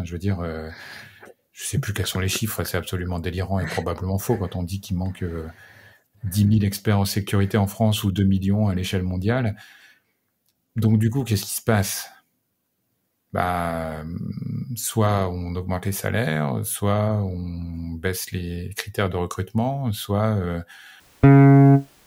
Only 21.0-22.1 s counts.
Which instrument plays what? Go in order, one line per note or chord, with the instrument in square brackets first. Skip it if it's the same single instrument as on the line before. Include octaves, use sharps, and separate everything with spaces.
[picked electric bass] C#3